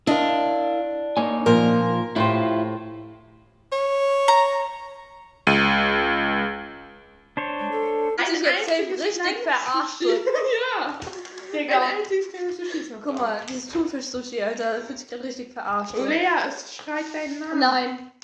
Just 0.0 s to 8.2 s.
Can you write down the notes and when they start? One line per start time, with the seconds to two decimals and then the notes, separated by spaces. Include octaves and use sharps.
0.07 D4 E4 A#4 D#5 F5
1.17 A#3 D#4 C#5 G#5
1.46 A#2 F3 A#4
2.16 A2 E4 F4 G4 C5
3.72 C#5
4.28 A#5
5.47 C#2 D#7
7.37 D4 C5 C#5
7.59 G#3
7.71 A4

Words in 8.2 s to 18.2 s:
ein sich jetzt safe richtig verarscht. Ja. Digga. Ein einziges kleines Sushi Guck mal, dieses Thunfisch-Sushi, Alter, das fühlt sich gerade richtig verarscht. an. Lea, es schreit deinen Namen. Nein,